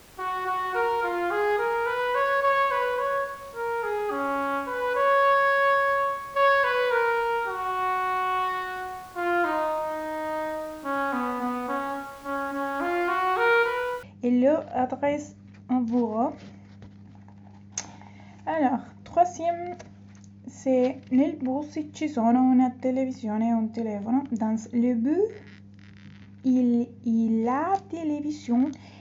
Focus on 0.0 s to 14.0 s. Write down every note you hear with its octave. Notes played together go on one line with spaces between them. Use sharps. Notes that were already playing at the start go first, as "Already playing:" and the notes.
F#4
F#4
A#4
F4
G#4
A#4
B4
C#5
C#5
B4
C#5
A#4
G#4
C#4
B4
C#5
C#5
B4
A#4
F#4
F4
D#4
C#4
B3
B3
C#4
C#4
C#4
F4
F#4
A#4
B4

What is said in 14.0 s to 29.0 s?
et l'adresse en bureau. Alors, troisième, c'est nel bus ci sono una televisione e un telefono. Dans le bus, il, il la télévision